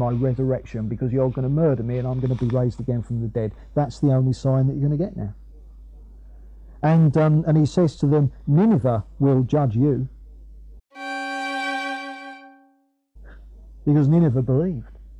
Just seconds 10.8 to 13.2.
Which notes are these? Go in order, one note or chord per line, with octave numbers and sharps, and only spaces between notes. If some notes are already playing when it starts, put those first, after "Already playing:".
C#4 G5